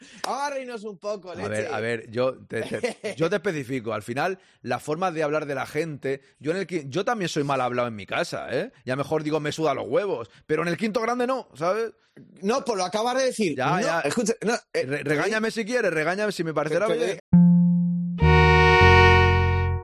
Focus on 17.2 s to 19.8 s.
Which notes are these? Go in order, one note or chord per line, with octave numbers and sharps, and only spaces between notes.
F3
D#2 F#4 A#4
F1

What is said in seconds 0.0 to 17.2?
Vamos a reírnos un poco, A leche. ver, a ver, yo te, te- yo te especifico. Al final, la forma de hablar de la gente. Yo en el yo también soy mal hablado en mi casa, ¿eh? Ya mejor digo me suda los huevos. Pero en el quinto grande no, ¿sabes? No, pues lo acabas de decir. Ya, No, ya. Escucha, no, eh, regáñame si quieres, regáñame si me parecerá te bien.